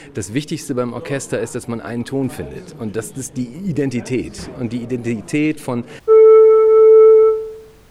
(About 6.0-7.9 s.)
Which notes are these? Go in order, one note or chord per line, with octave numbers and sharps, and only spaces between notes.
A4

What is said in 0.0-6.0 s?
das Wichtigste beim Orchester ist, dass man einen Ton findet. Und das ist die Identität. Und die Identität von